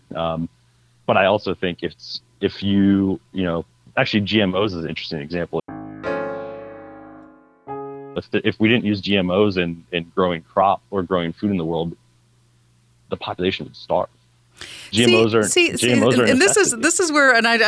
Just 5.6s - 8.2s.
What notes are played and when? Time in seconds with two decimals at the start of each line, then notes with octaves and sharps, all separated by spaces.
5.68 G#1
6.04 F3 A3 C#4
7.67 C#3 G#4 G#5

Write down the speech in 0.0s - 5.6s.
Um, but I also think if if you you know actually GMOs is an interesting example.